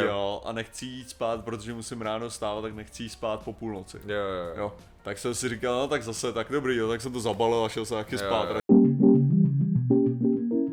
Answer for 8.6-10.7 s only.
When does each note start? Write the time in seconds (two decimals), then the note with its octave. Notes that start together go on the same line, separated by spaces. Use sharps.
8.69 G3 A#3 C#4 G4
8.84 C#3
8.99 G3 A#3 C#4 G4
9.14 C#3
9.29 E3 G3
9.45 C#3
9.59 E3 G3
9.75 B2
9.90 A#3 C#4 G4
10.06 B2
10.21 A#3 C#4 G4
10.36 A#3
10.51 C#4 E4 A#4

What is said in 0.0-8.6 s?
dělal a nechci jít spát, protože musím ráno stávat, tak nechci jít spát po půlnoci. Jo, jo, jo. Jo, tak jsem si říkal, no tak zase, tak dobrý, jo, tak jsem to zabalil a šel jsem taky spát jo, jo.